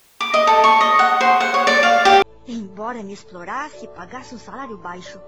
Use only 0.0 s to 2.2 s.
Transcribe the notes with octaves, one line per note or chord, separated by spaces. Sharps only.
D6
D#5
A4
C#6
D#5
F#5
C5
F#5
C#5
D5
F5
G4